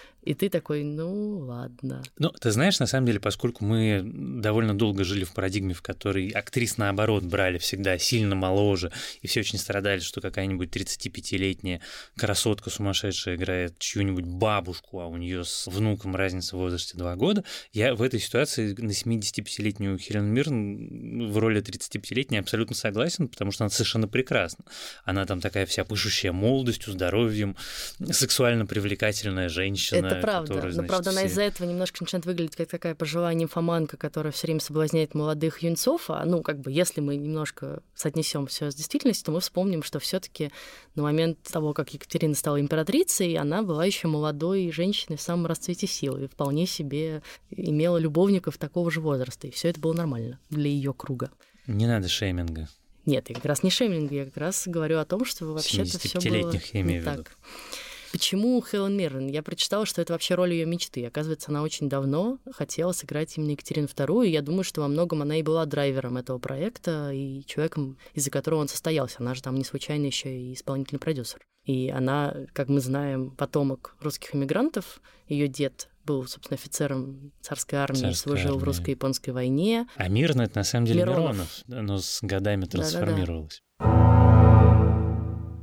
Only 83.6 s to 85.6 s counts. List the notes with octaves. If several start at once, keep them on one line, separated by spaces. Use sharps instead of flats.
E2 A2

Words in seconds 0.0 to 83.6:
И ты такой, ну ладно. Ну, ты знаешь, на самом деле, поскольку мы довольно долго жили в парадигме, в которой актрис, наоборот, брали всегда сильно моложе, и все очень страдали, что какая-нибудь 35-летняя красотка сумасшедшая играет чью-нибудь бабушку, а у нее с внуком разница в возрасте 2 года, я в этой ситуации на 75-летнюю Хелен Мирн в роли 35-летней абсолютно согласен, потому что она совершенно прекрасна. Она там такая вся пышущая молодостью, здоровьем, сексуально привлекательная женщина, это правда. Который, значит, Но, правда, все... она из-за этого немножко начинает выглядеть как такая пожилая нимфоманка, которая все время соблазняет молодых юнцов. А, ну, как бы, если мы немножко соотнесем все с действительностью, то мы вспомним, что все-таки на момент того, как Екатерина стала императрицей, она была еще молодой женщиной в самом расцвете силы и вполне себе имела любовников такого же возраста. И все это было нормально для ее круга. Не надо шейминга. Нет, я как раз не шейминг, я как раз говорю о том, что вообще-то все было я не так. Почему Хелен Миррен? Я прочитала, что это вообще роль ее мечты. Оказывается, она очень давно хотела сыграть именно Екатерину II, и я думаю, что во многом она и была драйвером этого проекта и человеком, из-за которого он состоялся. Она же там не случайно еще и исполнительный продюсер. И она, как мы знаем, потомок русских иммигрантов. Ее дед был, собственно, офицером царской армии, Царская служил армия. в русско-японской войне. А Мирна это на самом деле Миронов, Миронов но с годами трансформировалось.